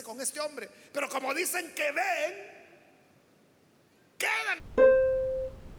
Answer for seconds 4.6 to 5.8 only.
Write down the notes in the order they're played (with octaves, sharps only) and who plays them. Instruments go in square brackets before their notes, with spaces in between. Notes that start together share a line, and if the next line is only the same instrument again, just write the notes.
[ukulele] C5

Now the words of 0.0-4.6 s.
con este hombre. Pero como dicen que ven, quedan